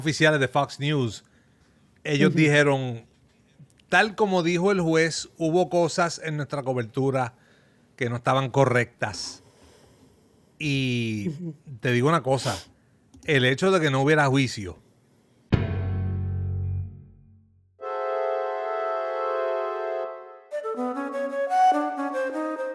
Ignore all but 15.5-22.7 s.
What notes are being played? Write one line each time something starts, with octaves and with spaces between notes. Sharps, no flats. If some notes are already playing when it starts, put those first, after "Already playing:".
F#1 F#2 A3
F#4 G#4 A4 C5 E5
D5
A4
B3
C#4
C#5
C#5
F#5
D4
C#4
C5
D#4
C5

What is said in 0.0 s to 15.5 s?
oficiales de Fox News, ellos dijeron, tal como dijo el juez, hubo cosas en nuestra cobertura que no estaban correctas. Y te digo una cosa, el hecho de que no hubiera juicio